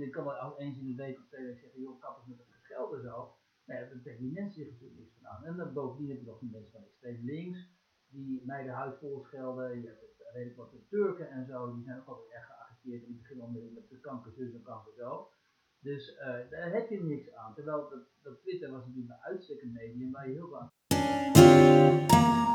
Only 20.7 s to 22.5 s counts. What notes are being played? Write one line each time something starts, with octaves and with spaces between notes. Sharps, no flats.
C#4 D4
D3 C4 F4 G4 C#5
A#3 A#5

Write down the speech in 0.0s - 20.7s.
Ik kan wel eens in de week of twee weken zeggen, joh, kappers met het en zo. Nee, daar trekken die mensen zich natuurlijk niks van aan. En dan bovendien heb je nog die mensen van extreem links, die mij de huid vol schelden. Je hebt het, weet ik wat, de Turken en zo, die zijn ook altijd erg geagiteerd. Die beginnen al met de kanker zus en kanker zo. Dus uh, daar heb je niks aan. Terwijl dat, dat Twitter was natuurlijk bij uitstek een medium waar je heel veel aan